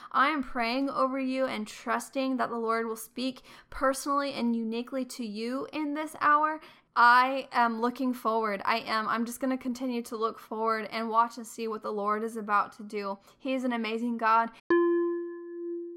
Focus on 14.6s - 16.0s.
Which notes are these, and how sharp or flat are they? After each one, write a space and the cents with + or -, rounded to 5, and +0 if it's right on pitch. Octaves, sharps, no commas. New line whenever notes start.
F4 -25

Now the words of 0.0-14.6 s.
I am praying over you and trusting that the Lord will speak personally and uniquely to you in this hour. I am looking forward. I am. I'm just going to continue to look forward and watch and see what the Lord is about to do. He is an amazing God.